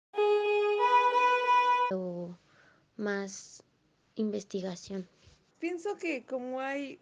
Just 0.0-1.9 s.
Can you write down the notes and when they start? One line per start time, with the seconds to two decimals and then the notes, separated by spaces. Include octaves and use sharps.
0.15 G#4
0.48 G#4
0.80 B4
1.14 B4
1.45 B4